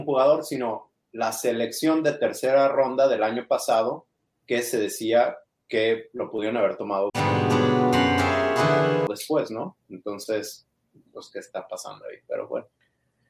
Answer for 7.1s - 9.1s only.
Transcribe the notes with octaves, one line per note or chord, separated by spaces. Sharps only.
G#2 B2 D3 F3 G3 B3
F#3 B3 D4 F4
F#2 C5 F#5 A#5 B5
F4 G4 G#4 A#4 C#5 E5
D3 E3 F3 E4 F#4 G#4